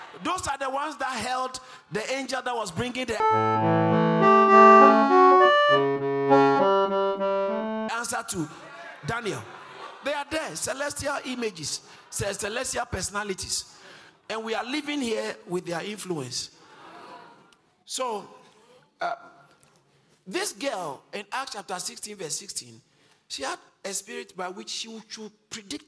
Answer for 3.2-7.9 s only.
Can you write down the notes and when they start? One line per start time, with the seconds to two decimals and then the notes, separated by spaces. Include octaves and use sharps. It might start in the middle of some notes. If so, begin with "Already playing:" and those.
Already playing: A4
3.31 A2
3.61 E3
3.91 A3
4.21 G4
4.51 A3
4.80 C#4
5.10 F#4
5.40 D5
5.70 C#3
5.99 C#3
6.30 C#4
6.59 G3
6.89 G3
7.18 G3
7.48 A3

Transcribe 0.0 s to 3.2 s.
Those are the ones that held the angel that was bringing the